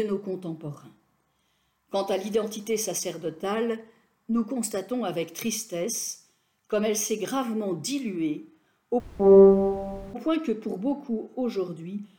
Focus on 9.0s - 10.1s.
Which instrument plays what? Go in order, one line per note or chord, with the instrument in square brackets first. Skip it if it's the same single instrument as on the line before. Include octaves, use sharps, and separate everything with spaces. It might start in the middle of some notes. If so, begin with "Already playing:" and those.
[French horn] G3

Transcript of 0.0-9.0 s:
nos contemporains. Quant à l'identité sacerdotale, nous constatons avec tristesse comme elle s'est gravement diluée, au